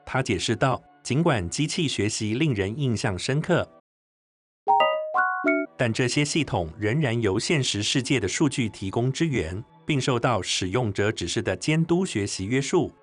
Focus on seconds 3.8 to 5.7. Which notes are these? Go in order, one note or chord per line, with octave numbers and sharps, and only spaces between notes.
G#4 G5 A#5
C#5 D#5 B5 D#6 B6 F7
D#5
F#5 C6 C#6 F6 F#6
D4 F#4 E5 F6 C#7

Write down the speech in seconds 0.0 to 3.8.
他解释道，尽管机器学习令人印象深刻。